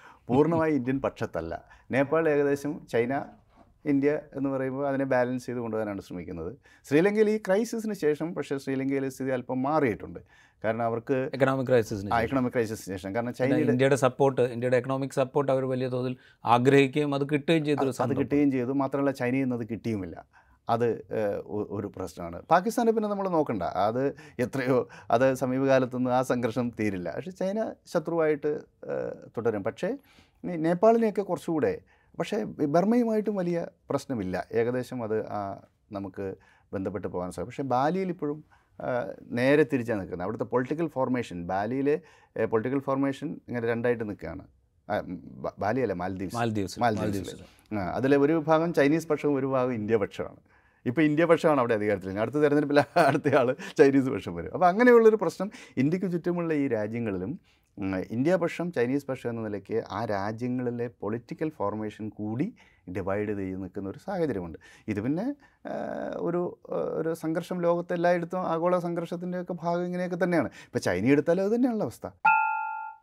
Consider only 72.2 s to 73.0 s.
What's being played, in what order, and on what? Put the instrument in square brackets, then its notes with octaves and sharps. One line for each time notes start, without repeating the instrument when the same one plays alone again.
[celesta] G#5 A5 F6 D#7 E7